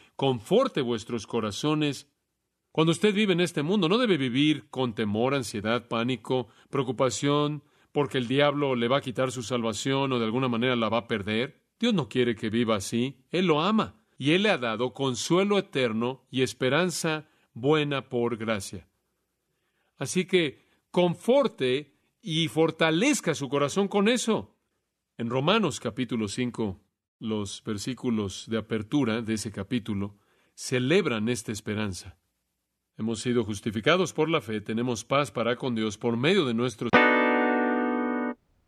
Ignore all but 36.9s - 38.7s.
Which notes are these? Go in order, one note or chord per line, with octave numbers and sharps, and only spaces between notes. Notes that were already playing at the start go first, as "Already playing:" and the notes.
B3 D4 D#4 F#4 A4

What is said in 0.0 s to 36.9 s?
conforte vuestros corazones. Cuando usted vive en este mundo, no debe vivir con temor, ansiedad, pánico, preocupación, porque el diablo le va a quitar su salvación o de alguna manera la va a perder. Dios no quiere que viva así. Él lo ama y Él le ha dado consuelo eterno y esperanza buena por gracia. Así que conforte y fortalezca su corazón con eso. En Romanos capítulo 5, los versículos de apertura de ese capítulo celebran esta esperanza. Hemos sido justificados por la fe, tenemos paz para con Dios por medio de nuestro